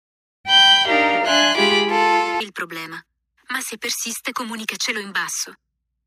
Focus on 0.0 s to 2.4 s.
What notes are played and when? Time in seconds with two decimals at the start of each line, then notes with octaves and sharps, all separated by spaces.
0.48 G5 B5 G6
0.87 D4 D#4 G4 A#4 F5
1.25 D4 E5 G#5 C6 F#6
1.57 G#3 F4 G4 G#4 B5 D6
1.86 F4 A4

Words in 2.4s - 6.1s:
il problema. Ma se persiste comunicacelo in basso.